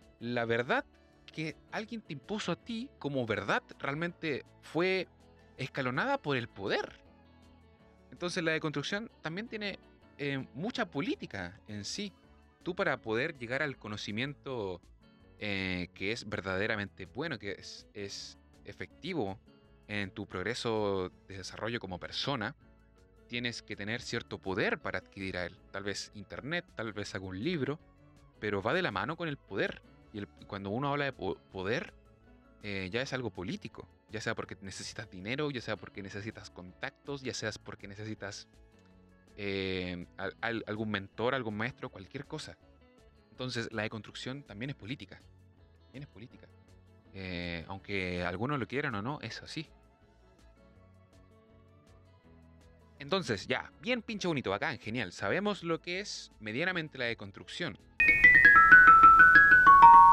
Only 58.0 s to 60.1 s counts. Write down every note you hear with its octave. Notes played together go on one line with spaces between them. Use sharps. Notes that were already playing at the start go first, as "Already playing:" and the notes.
Already playing: A#6 D#7
C#7
B6
A#6
G#6
E6
F#6
E6
E6
F#6
G#6
F#6
C#6
A#5
C#6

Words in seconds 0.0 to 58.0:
la verdad que alguien te impuso a ti como verdad realmente fue escalonada por el poder. Entonces la deconstrucción también tiene eh, mucha política en sí. Tú para poder llegar al conocimiento eh, que es verdaderamente bueno, que es, es efectivo en tu progreso de desarrollo como persona, tienes que tener cierto poder para adquirir a él. Tal vez internet, tal vez algún libro, pero va de la mano con el poder. Y cuando uno habla de poder, eh, ya es algo político. Ya sea porque necesitas dinero, ya sea porque necesitas contactos, ya sea porque necesitas eh, algún mentor, algún maestro, cualquier cosa. Entonces la deconstrucción también es política. También es política. Eh, aunque algunos lo quieran o no, es así. Entonces, ya, bien pinche bonito, bacán, genial. Sabemos lo que es medianamente la deconstrucción.